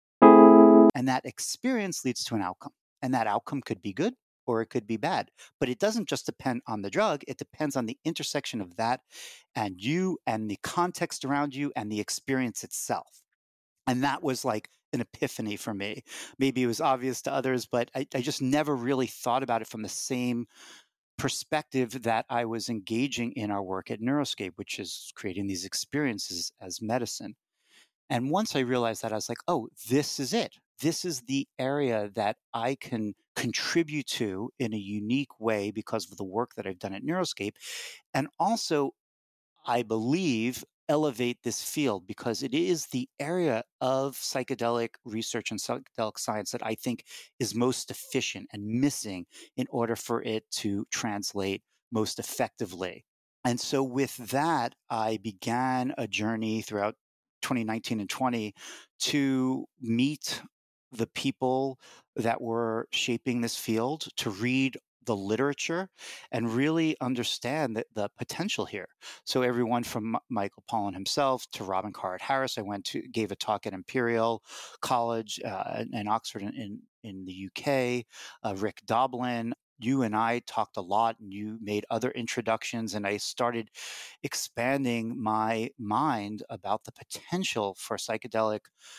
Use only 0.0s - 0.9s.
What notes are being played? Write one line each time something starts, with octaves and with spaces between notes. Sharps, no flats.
A3 C4 E4 G#4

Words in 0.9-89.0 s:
And that experience leads to an outcome. And that outcome could be good or it could be bad. But it doesn't just depend on the drug, it depends on the intersection of that and you and the context around you and the experience itself. And that was like an epiphany for me. Maybe it was obvious to others, but I, I just never really thought about it from the same perspective that I was engaging in our work at Neuroscape, which is creating these experiences as medicine. And once I realized that, I was like, oh, this is it. This is the area that I can contribute to in a unique way because of the work that I've done at Neuroscape. And also, I believe, elevate this field because it is the area of psychedelic research and psychedelic science that I think is most efficient and missing in order for it to translate most effectively. And so, with that, I began a journey throughout 2019 and 20 to meet the people that were shaping this field, to read the literature and really understand the, the potential here. So everyone from M- Michael Pollan himself to Robin Carhart Harris, I went to gave a talk at Imperial College uh, in Oxford in, in, in the UK. Uh, Rick Doblin, you and I talked a lot, and you made other introductions, and I started expanding my mind about the potential for psychedelic